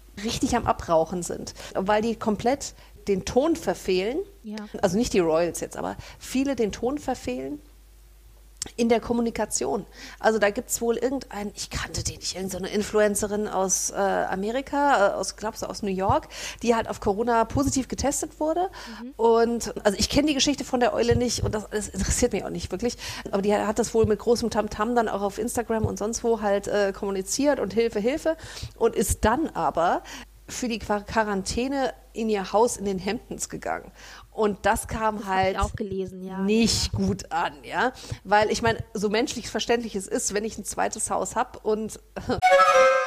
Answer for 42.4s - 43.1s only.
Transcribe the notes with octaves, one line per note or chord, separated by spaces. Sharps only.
F#5
C#5
E6
D#6
C5